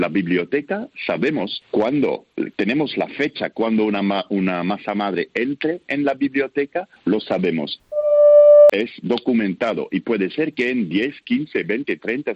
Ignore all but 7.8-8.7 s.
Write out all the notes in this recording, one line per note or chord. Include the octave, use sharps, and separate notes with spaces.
D5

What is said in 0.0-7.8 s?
la biblioteca sabemos cuándo, tenemos la fecha cuando una, ma- una masa madre entre en la biblioteca, lo sabemos,